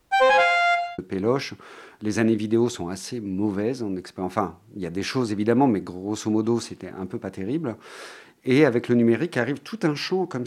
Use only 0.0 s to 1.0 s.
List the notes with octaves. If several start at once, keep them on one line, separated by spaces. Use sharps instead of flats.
G5
C5
G#5
F5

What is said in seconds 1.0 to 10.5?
péloche. Les années vidéo sont assez mauvaises. En enfin, il y a des choses évidemment, mais grosso modo, c'était un peu pas terrible. Et avec le numérique arrive tout un champ comme